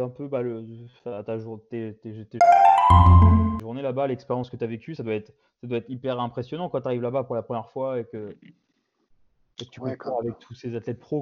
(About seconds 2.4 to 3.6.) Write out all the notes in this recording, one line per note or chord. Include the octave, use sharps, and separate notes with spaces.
F5
G5
A5
B5
F2 C6
F2
A3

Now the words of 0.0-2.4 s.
un peu bah, le, ta, tes, tes,